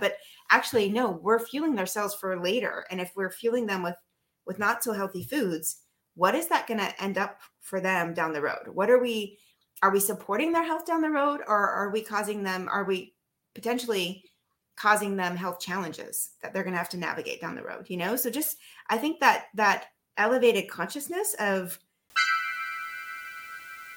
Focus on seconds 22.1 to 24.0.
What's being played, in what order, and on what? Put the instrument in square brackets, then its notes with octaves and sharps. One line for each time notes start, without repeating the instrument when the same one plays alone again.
[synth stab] E6 F#6 G6 B6 C7 D7